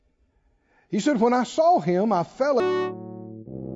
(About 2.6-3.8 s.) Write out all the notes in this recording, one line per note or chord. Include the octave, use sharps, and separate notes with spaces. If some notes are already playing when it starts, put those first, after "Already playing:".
Already playing: A2 F#3 D4 F#4
C2 A#2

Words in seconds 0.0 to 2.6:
He said, When I saw him, I fell